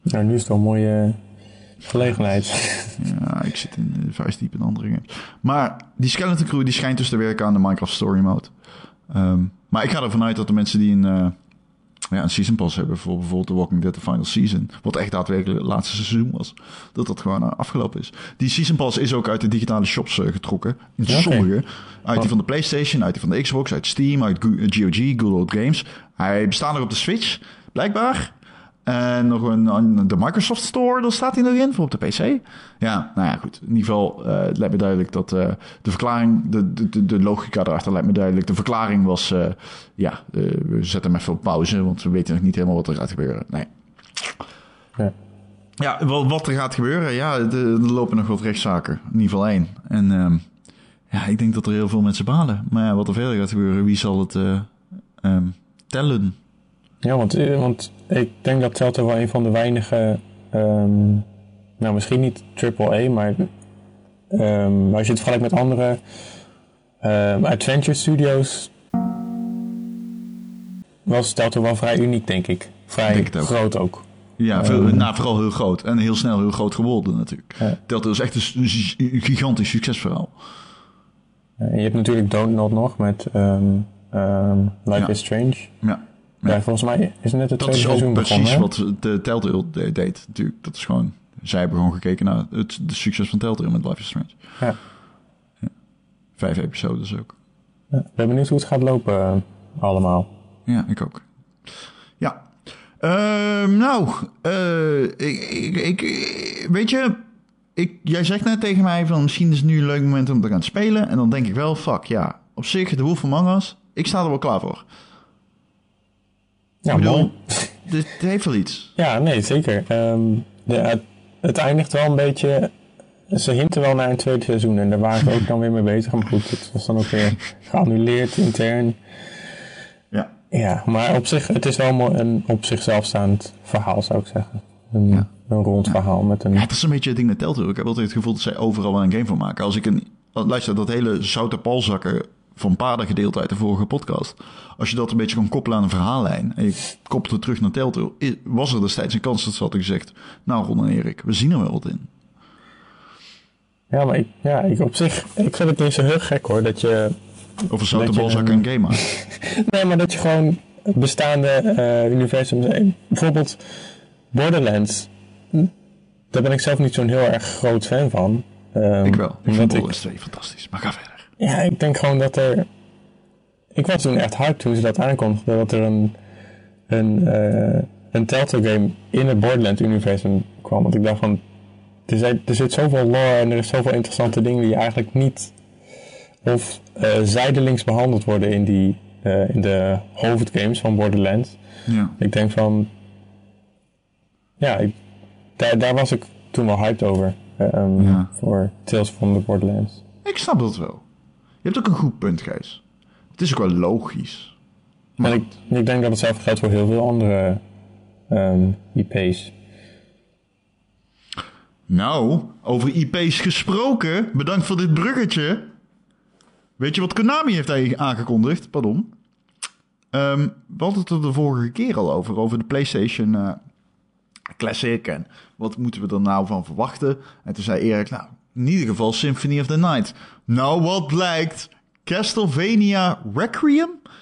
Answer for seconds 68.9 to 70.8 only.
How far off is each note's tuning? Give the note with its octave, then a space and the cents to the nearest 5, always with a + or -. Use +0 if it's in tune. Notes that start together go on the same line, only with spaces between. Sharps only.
F#3 +0 A#3 +0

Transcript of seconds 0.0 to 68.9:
Nou, nu is het wel een mooie gelegenheid. Ja, ik zit in de vuist diep in andere games. Maar die Skeleton Crew die schijnt dus te werken aan de Minecraft Story Mode. Ehm, maar ik ga ervan uit dat de mensen die een, eh, ja, een Season Pass hebben... voor bijvoorbeeld The Walking Dead The Final Season... wat echt daadwerkelijk het laatste seizoen was... dat dat gewoon eh, afgelopen is. Die Season Pass is ook uit de digitale shops eh, getrokken. In sommige. Uit die van de PlayStation, uit die van de Xbox, uit Steam... uit Go- GOG, Good Old Games. Hij bestaat nog op de Switch, blijkbaar... En nog een, de Microsoft Store, daar staat hij nog in voor op de PC. Ja, nou ja, goed. In ieder geval, eh, het lijkt me duidelijk dat eh, de verklaring, de, de, de, logica erachter lijkt me duidelijk. De verklaring was, eh, ja, we zetten hem even op pauze, want we weten nog niet helemaal wat er gaat gebeuren. Nee. Ja. ja, wat, wat er gaat gebeuren, ja, er, lopen nog wat rechtszaken. In ieder geval één. En ehm, ja, ik denk dat er heel veel mensen balen. Maar ja, wat er verder gaat gebeuren, wie zal het ehm, tellen? Ja, want, eh, want ik denk dat Telltale wel een van de weinige, ehm, nou misschien niet AAA, maar ehm, als je het vergelijkt met andere ehm, adventure studios,